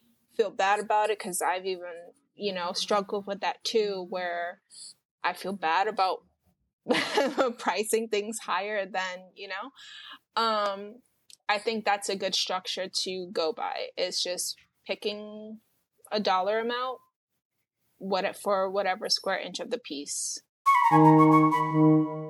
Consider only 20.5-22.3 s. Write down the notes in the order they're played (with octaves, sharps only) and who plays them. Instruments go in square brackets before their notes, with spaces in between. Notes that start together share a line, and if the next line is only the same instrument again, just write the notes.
[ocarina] C#6
B5
A#5
[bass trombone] D#3 [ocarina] G#5
[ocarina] A#5
C#6
C#6
B5
[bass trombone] D#3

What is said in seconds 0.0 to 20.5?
feel bad about it, because I've even, you know, struggled with that too, where I feel bad about pricing things higher than, you know, um, I think that's a good structure to go by. It's just picking a dollar amount what it for whatever square inch of the piece.